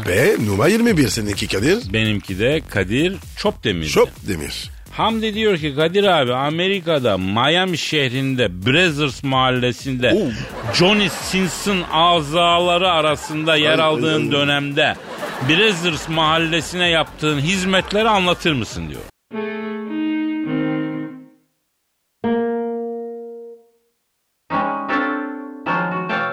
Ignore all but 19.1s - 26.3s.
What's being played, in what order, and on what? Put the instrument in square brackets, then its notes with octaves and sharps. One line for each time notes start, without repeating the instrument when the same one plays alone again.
[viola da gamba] A3 G#4 A4
D#4
D#3 C4
[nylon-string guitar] A#3
[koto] G3 G#3 C#4 D#4
C4 D4 F4 G4 A4 C#5
D#3 F3 F#3 G#3 F4 C5
F#4
B2 E3 C#5 F5 G5 A5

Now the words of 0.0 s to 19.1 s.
B numara 21 seninki Kadir. Benimki de Kadir Çopdemir. Şop Demir. Hamdi diyor ki Kadir abi Amerika'da Miami şehrinde Brazzers mahallesinde Oo. Johnny Sins'in azaları arasında yer Ay, aldığın ay. dönemde Brazzers mahallesine yaptığın hizmetleri anlatır mısın diyor.